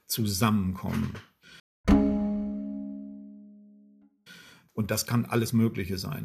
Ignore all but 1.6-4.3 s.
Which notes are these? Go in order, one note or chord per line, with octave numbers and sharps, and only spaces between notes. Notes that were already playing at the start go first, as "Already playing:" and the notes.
G#3 C#4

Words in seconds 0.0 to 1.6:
zusammenkommen.